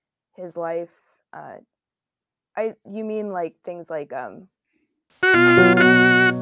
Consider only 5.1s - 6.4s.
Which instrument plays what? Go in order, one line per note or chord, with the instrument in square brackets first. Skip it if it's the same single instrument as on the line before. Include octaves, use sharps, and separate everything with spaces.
[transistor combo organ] F#4
[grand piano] B2 [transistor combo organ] F4
[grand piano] F#3 B3 F#4 C#5
[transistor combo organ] F4
[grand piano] B2 [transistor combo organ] F#4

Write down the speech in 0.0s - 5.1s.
his life. Uh, I you mean like things like um